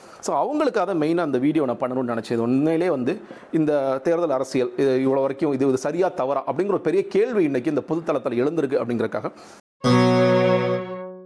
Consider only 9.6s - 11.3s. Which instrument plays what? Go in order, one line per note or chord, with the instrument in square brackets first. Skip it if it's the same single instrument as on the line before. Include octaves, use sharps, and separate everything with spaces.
[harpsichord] B2 [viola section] F#3 C#5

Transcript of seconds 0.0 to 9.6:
ஸோ அவங்களுக்காக அதை மெயினாக அந்த வீடியோ நான் பண்ணணும்னு நினச்சது. உண்மையிலே வந்து இந்த தேர்தல் அரசியல் இது இவ்வளோ வரைக்கும் இது இது சரியாக தவறா அப்படிங்கிற ஒரு பெரிய கேள்வி இன்றைக்கி இந்த பொதுத்தளத்தில் எழுந்திருக்கு அப்படிங்கிறக்காக